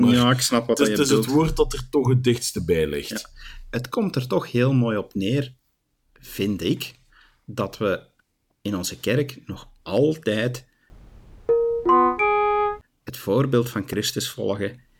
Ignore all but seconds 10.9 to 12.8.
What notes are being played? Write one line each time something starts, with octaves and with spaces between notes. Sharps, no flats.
A#4
B3 F4 C6
G#4 D7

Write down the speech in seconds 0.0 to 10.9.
Maar ja, ik snap wat het je het is het woord dat er toch het dichtste bij ligt. Het komt er toch heel mooi op neer, vind ik, dat we in onze kerk nog altijd